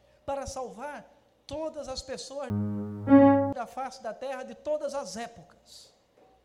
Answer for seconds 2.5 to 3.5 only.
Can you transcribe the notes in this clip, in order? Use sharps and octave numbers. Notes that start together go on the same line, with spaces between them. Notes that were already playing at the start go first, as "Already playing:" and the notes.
Already playing: G#2
C#4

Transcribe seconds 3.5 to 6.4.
da face da terra de todas as épocas.